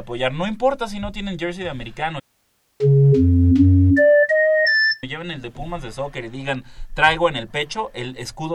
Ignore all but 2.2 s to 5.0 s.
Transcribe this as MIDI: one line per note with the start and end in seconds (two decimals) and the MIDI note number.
2.82 3.12 49
3.16 3.50 41
3.58 3.90 42
3.97 4.22 74
4.29 4.64 75
4.66 4.91 93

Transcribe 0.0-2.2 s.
apoyar. No importa si no tienen jersey de americano,